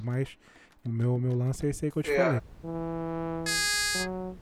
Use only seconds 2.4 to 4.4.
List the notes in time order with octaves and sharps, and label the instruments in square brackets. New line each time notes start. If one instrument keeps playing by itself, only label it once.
[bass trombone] E3
[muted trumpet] G#4
[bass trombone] F#3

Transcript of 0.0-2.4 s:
Mas o meu, meu lance é esse aí que eu te É, falei.